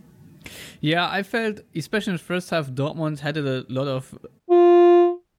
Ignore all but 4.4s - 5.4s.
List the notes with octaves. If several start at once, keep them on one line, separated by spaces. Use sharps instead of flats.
F4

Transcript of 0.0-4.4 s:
Yeah, I felt, especially in the first half, Dortmund had a lot of